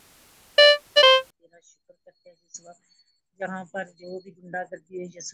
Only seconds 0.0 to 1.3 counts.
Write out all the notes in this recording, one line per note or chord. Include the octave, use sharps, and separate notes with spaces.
D5
D5
C5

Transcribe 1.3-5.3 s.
تیرا شکر کرتے ہیں۔ جس وقت جہاں پر جو بھی گنڈا گردی ہوئی، جس